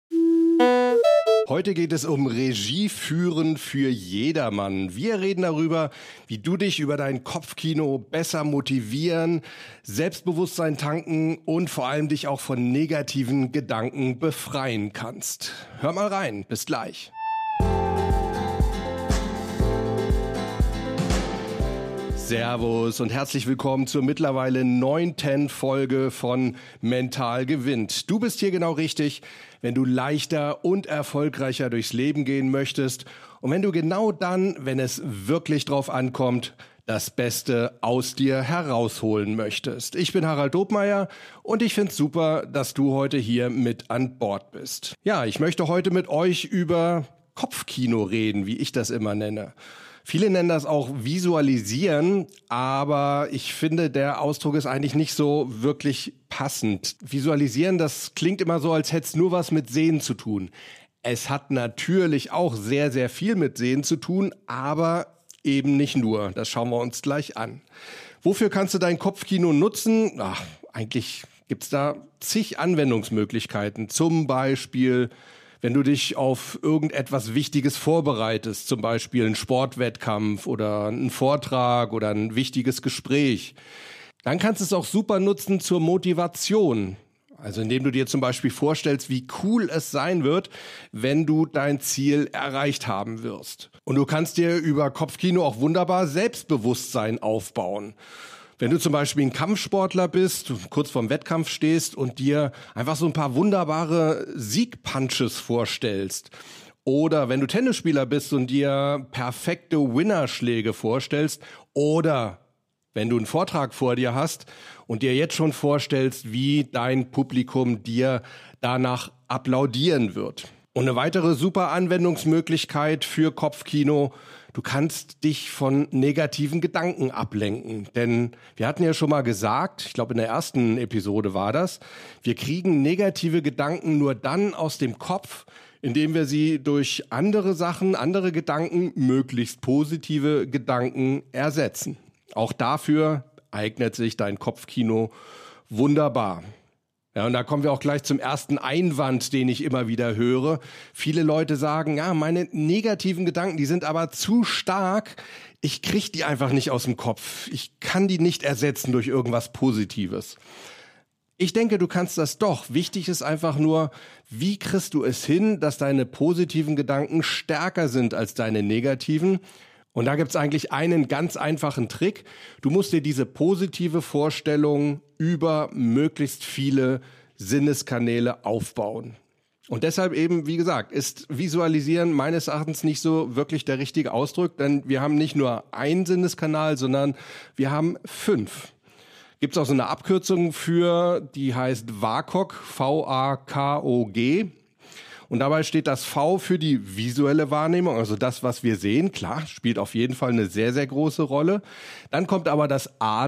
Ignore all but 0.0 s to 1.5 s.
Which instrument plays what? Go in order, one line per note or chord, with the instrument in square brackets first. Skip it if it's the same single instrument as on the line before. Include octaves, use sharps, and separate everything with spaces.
[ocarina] E4
[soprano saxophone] B3
[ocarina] A#4
[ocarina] D5 [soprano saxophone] E5
[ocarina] A4 [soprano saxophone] E5